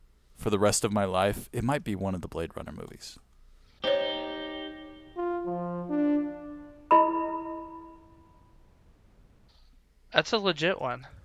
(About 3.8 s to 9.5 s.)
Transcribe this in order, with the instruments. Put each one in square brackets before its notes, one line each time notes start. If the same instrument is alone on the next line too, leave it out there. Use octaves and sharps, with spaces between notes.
[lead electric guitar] D#4 G4 [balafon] C5 C#5
[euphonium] F4
F3
D4
[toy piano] E4 D#5 B5